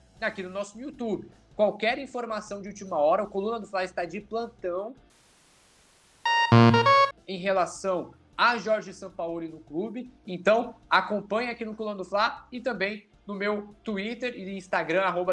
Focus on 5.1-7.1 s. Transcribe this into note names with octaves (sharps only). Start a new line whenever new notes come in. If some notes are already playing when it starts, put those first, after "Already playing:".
A#5
A#2
A#4
C#5